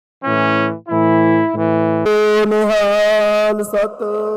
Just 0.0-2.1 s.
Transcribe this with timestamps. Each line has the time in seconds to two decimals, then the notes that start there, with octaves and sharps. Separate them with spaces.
0.23 A2 E3 C#4
0.89 A2 E3 E4
1.54 A2 E3